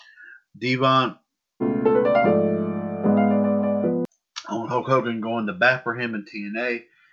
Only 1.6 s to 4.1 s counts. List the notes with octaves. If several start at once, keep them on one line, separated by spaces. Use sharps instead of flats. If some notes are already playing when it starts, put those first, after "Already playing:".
Already playing: C#2 B2 A3 F4
A4
B4
D5
F5
G#2 F3 A3 D5
G#2 G#3 B3 D5
F5
D5
D5
D5
F3 B3 B4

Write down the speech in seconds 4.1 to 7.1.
on Hulk Hogan going to bat for him in TNA